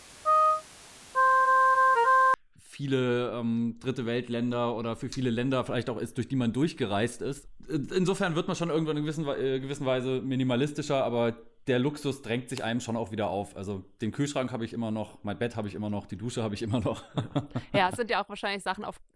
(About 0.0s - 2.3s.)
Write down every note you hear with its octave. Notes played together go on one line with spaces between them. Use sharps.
D#5
C5
C5
C5
A#4
C5